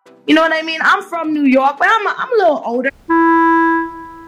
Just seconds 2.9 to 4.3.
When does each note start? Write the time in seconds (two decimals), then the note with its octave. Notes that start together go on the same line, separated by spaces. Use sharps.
3.10 E4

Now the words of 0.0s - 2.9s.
You know what I mean? I'm from New York, but I'm a, I'm a little older.